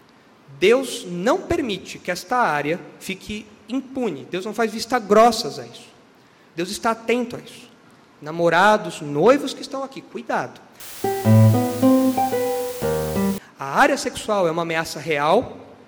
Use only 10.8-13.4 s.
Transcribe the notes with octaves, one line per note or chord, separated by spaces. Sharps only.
G4
A2
B3
C4
G5
B4
D#2
G3